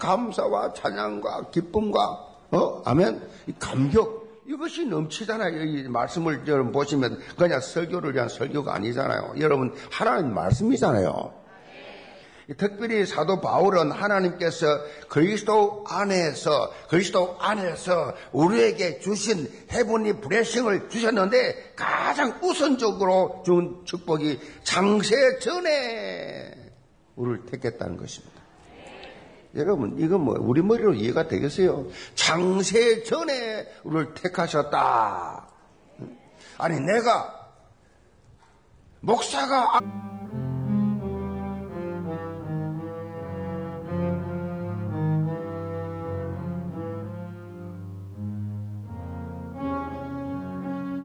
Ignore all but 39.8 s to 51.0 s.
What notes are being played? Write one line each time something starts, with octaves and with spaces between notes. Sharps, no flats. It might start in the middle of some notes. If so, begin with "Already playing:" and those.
Already playing: G#2 G3
F2 C3 A3
G#3
E2 C#3 G3
G2 F3
E3
G#2 D#3
E3
F#2 C#3
F#2 C#3 F3
F3
G#2
D#3
G2 E3
F#2 C#3
F3
G#2 E3
F3
G2
G#2
F2 C#3 A#3
E2 C3 C#4
C#4
F#2 C#3
C#4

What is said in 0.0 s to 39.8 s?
감사와 찬양과 기쁨과 어? 아멘. 감격. 이것이 넘치잖아요. 이 말씀을 여러분 보시면 그냥 설교를 위한 설교가 아니잖아요. 여러분 하나님 말씀이잖아요. 특별히 사도 바울은 하나님께서 그리스도 안에서 그리스도 안에서 우리에게 주신 해분이 브레싱을 주셨는데 가장 우선적으로 준 축복이 장세 전에 우리를 택했다는 것입니다. 여러분, 이거 뭐, 우리 머리로 이해가 되겠어요? 장세 전에 우리를 택하셨다. 아니, 내가, 목사가